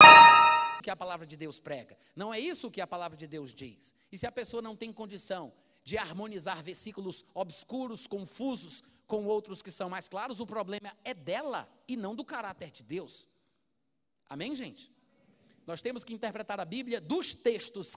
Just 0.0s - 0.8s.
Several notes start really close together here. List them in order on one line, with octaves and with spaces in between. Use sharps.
D#6 A#5 E6